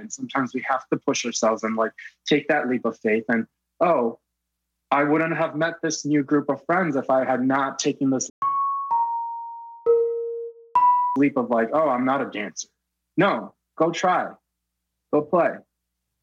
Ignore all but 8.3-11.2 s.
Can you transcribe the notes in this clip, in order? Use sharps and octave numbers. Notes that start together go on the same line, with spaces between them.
C#6
A#5
A#4
B5